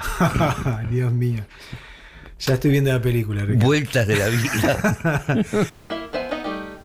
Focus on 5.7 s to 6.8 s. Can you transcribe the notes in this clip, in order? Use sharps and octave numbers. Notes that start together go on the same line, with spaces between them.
A#3 E4 A#4 E5
F3 B3 C5 E5 G#5
B3 D#4 D#5 E5 F#5
G3 A3 D#4 G4